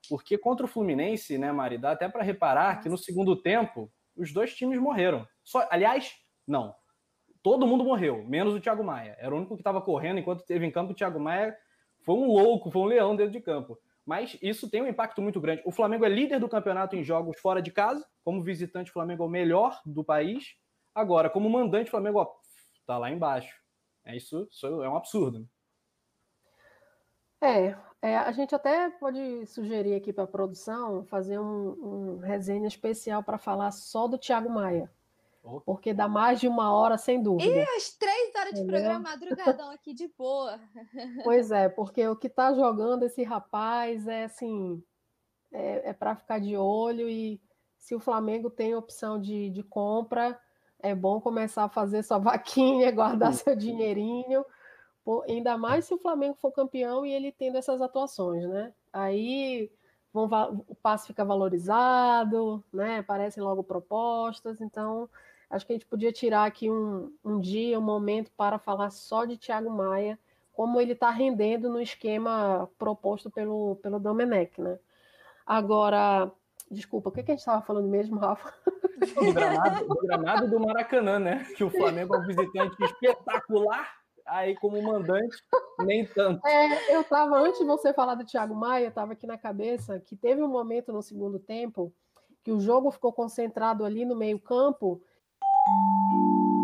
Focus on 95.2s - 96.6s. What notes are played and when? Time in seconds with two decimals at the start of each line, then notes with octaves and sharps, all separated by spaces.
95.42 G5
95.54 G#5
95.66 G3 A5
96.10 A#3 D4 F4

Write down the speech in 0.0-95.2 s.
Porque contra o Fluminense, né, Mari, dá até para reparar que no segundo tempo os dois times morreram. Só, aliás, não. Todo mundo morreu, menos o Thiago Maia. Era o único que estava correndo enquanto teve em campo. O Thiago Maia foi um louco, foi um leão dentro de campo. Mas isso tem um impacto muito grande. O Flamengo é líder do campeonato em jogos fora de casa. Como visitante, o Flamengo é o melhor do país. Agora, como mandante, o Flamengo ó, tá lá embaixo. É isso, isso é um absurdo. É, é, a gente até pode sugerir aqui para a produção fazer um, um resenha especial para falar só do Thiago Maia. Porque dá mais de uma hora, sem dúvida. E as três horas de programa madrugadão aqui de boa. Pois é, porque o que está jogando esse rapaz é assim, é, é para ficar de olho e se o Flamengo tem opção de, de compra, é bom começar a fazer sua vaquinha, guardar seu dinheirinho, por, ainda mais se o Flamengo for campeão e ele tendo essas atuações, né? Aí vão, o passe fica valorizado, né? Aparecem logo propostas, então acho que a gente podia tirar aqui um, um dia, um momento para falar só de Thiago Maia, como ele está rendendo no esquema proposto pelo, pelo Domenech, né? Agora, desculpa, o que, que a gente estava falando mesmo, Rafa? Do gramado, do gramado do Maracanã, né? Que o Flamengo é um visitante espetacular aí como mandante, nem tanto. É, eu estava, antes de você falar do Thiago Maia, estava aqui na cabeça que teve um momento no segundo tempo que o jogo ficou concentrado ali no meio-campo